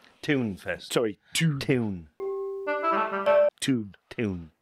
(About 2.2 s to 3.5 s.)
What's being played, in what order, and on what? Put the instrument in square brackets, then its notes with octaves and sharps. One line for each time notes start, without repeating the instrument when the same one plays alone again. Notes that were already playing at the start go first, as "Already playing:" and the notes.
Already playing: [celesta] G4
[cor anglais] D4
E4
G3
A3
G3
[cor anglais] A3 [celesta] D5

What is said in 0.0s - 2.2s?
Tune Fest. Sorry, Tune, Tune.